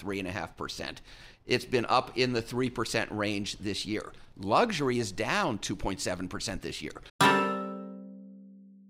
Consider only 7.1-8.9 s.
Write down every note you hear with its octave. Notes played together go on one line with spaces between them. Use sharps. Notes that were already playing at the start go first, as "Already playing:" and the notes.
G3 C4 A4 A#4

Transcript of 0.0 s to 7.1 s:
three and a half percent. It's been up in the 3% range this year. Luxury is down 2.7% this year.